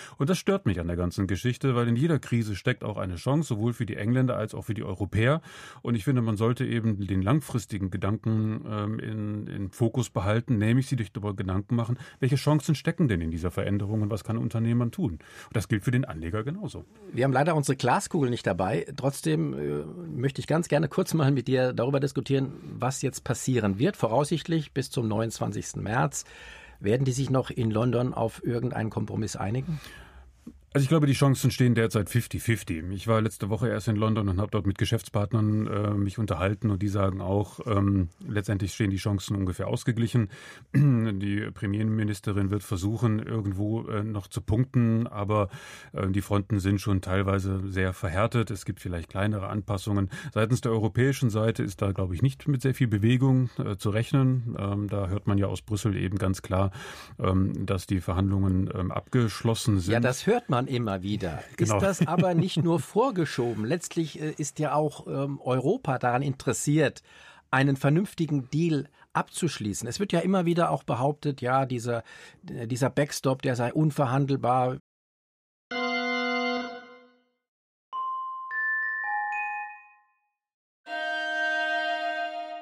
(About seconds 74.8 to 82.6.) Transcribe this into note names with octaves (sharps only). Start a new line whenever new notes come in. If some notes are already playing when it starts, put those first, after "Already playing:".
B3 F5 C6 F#6
C6
A6
A#6
G#5
D#7
D#4 F5 G6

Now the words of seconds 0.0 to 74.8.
Und das stört mich an der ganzen Geschichte, weil in jeder Krise steckt auch eine Chance, sowohl für die Engländer als auch für die Europäer. Und ich finde, man sollte eben den langfristigen Gedanken ähm, in, in Fokus behalten, nämlich sich darüber Gedanken machen, welche Chancen stecken denn in dieser Veränderung und was kann ein Unternehmen tun. Und das gilt für den Anleger genauso. Wir haben leider unsere Glaskugel nicht dabei. Trotzdem äh, möchte ich ganz gerne kurz mal mit dir darüber diskutieren, was jetzt passieren wird. Voraussichtlich bis zum 29. März. Werden die sich noch in London auf irgendeinen Kompromiss einigen? Also ich glaube, die Chancen stehen derzeit 50-50. Ich war letzte Woche erst in London und habe dort mit Geschäftspartnern äh, mich unterhalten und die sagen auch, ähm, letztendlich stehen die Chancen ungefähr ausgeglichen. Die Premierministerin wird versuchen, irgendwo äh, noch zu punkten, aber äh, die Fronten sind schon teilweise sehr verhärtet. Es gibt vielleicht kleinere Anpassungen. Seitens der europäischen Seite ist da, glaube ich, nicht mit sehr viel Bewegung äh, zu rechnen. Ähm, da hört man ja aus Brüssel eben ganz klar, ähm, dass die Verhandlungen ähm, abgeschlossen sind. Ja, das hört man man immer wieder. Genau. Ist das aber nicht nur vorgeschoben? Letztlich äh, ist ja auch ähm, Europa daran interessiert, einen vernünftigen Deal abzuschließen. Es wird ja immer wieder auch behauptet, ja, dieser, äh, dieser Backstop, der sei unverhandelbar.